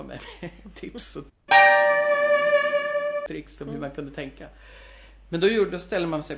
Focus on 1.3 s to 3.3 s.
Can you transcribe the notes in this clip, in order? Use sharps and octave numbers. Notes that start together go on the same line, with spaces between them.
D5 G5 A#5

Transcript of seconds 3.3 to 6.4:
tricks om hur man kunde tänka. Men då, gjorde, då ställer man sig